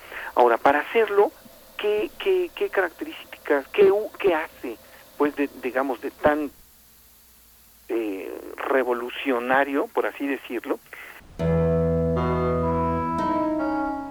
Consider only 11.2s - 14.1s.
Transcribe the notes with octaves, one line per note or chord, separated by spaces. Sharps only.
E2
B2
E4
D#4
C#4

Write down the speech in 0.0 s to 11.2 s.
Ahora, para hacerlo, ¿qué, qué, qué características, qué, qué hace, pues, de, digamos, de tan eh, revolucionario, por así decirlo?